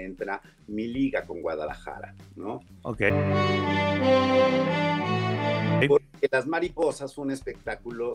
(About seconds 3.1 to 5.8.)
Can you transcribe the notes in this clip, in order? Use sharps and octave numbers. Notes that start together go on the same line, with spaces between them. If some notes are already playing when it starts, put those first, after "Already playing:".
Already playing: G2 D3
F#4
G2 E3 D4
C4
D4
A2 E3 F#4
D4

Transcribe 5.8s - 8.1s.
Porque Las Mariposas fue un espectáculo